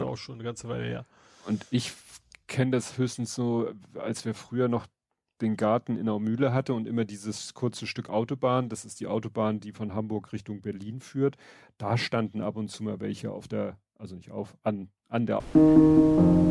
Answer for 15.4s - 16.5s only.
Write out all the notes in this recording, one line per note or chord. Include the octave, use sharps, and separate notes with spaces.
D#3
D#3
D#3
F2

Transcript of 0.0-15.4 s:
ist auch schon eine ganze Weile her. Und ich kenne das höchstens so, als wir früher noch den Garten in der Mühle hatte und immer dieses kurze Stück Autobahn, das ist die Autobahn, die von Hamburg Richtung Berlin führt. Da standen ab und zu mal welche auf der, also nicht auf, an, an der